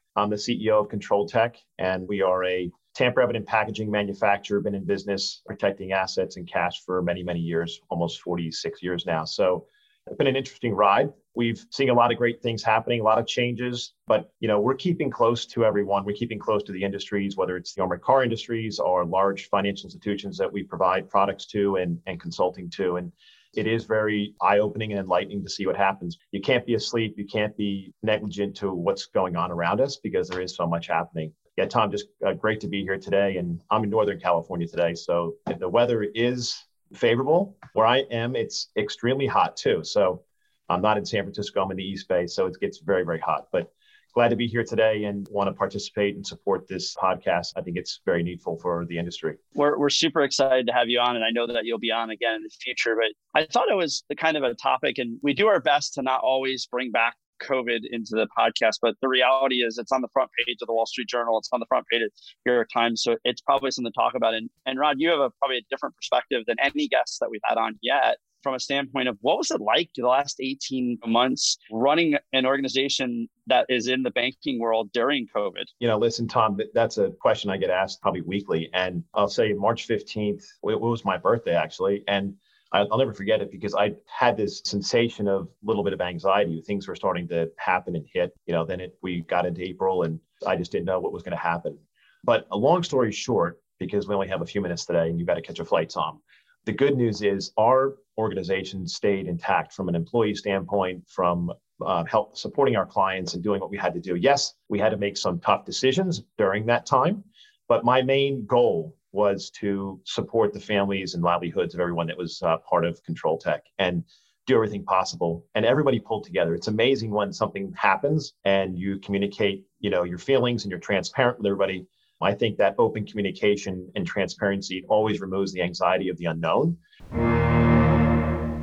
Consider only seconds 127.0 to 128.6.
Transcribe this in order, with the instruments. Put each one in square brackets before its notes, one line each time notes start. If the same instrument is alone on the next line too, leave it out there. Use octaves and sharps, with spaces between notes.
[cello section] D#2 A#2